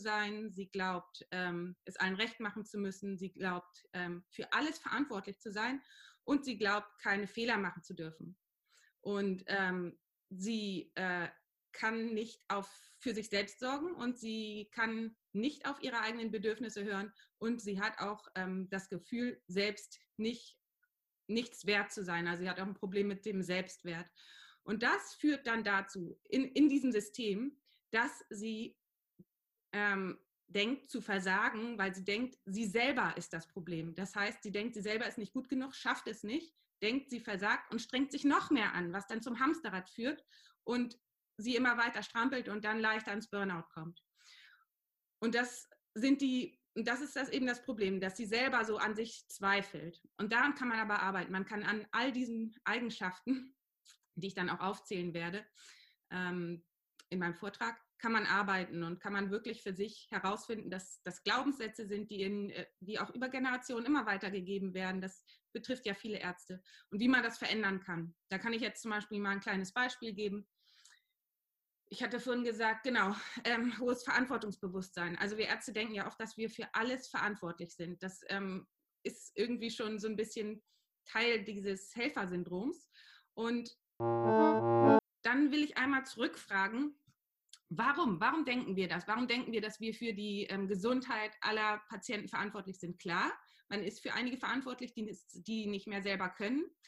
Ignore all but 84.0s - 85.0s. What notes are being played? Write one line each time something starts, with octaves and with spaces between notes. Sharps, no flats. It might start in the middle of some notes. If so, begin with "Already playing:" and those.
Already playing: A#2
A3
D#4
A#2
A3 C#4